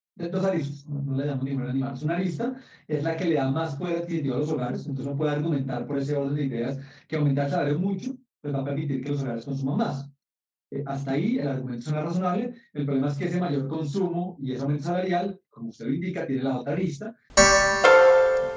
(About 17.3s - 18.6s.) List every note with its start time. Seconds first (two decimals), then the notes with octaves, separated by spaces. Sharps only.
17.37 G3 B5 C#6
17.84 A4 C5 F5